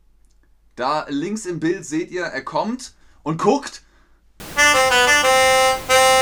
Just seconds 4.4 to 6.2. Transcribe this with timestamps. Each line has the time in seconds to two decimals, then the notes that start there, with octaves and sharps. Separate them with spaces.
4.58 D4
4.74 C4
4.91 B3
5.07 D4
5.24 C4
5.90 C4